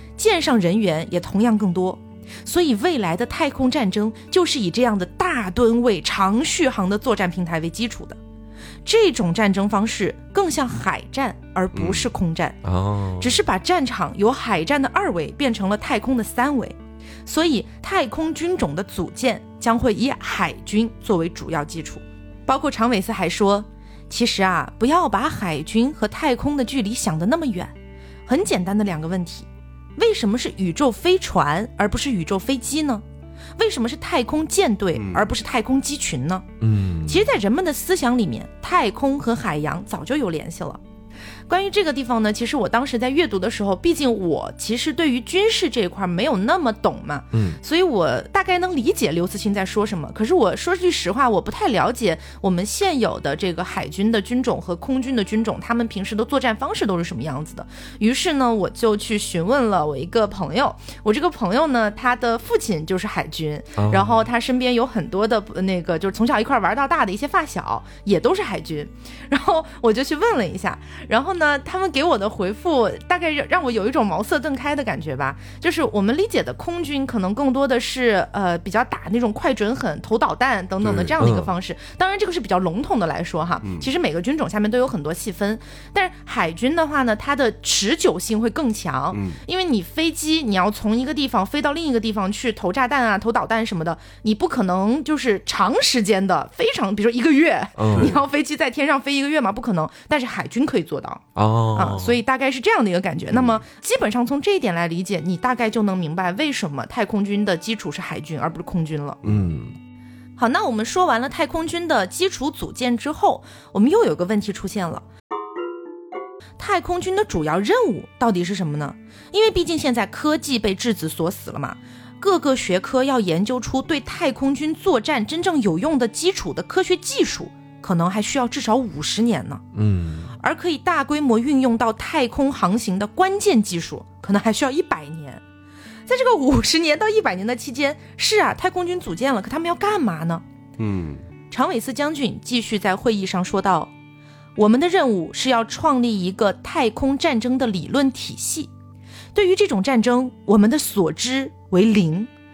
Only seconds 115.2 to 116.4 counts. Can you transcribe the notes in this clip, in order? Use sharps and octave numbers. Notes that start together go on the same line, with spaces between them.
E4 G4 G#4 F#5 C6 D#6
F4 F#4 A#4 B4 B5
D#4
F#4 G4 C5 F#5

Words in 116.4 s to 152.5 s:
太空军的主要任务到底是什么呢？因为毕竟现在科技被质子锁死了嘛，各个学科要研究出对太空军作战真正有用的基础的科学技术。可能还需要至少五十年呢，嗯，而可以大规模运用到太空航行的关键技术，可能还需要一百年。在这个五十年到一百年的期间，是啊，太空军组建了，可他们要干嘛呢？嗯，常伟思将军继续在会议上说道：“我们的任务是要创立一个太空战争的理论体系。对于这种战争，我们的所知为零，